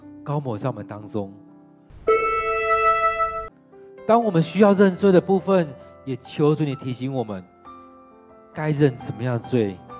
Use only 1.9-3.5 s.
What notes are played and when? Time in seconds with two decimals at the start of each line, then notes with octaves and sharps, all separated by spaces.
2.08 A4 E5